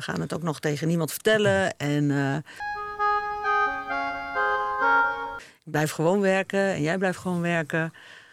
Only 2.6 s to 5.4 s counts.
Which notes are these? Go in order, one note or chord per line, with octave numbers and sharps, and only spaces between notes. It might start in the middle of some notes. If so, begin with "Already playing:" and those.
Already playing: G#5
G#4
G#4 G#5
G#4
G#4 G5
C#4
C#4 F5
C#4
G#4 C5
G#4
C#4 A#4
C#4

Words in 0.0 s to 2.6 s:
We gaan het ook nog tegen niemand vertellen. En eh,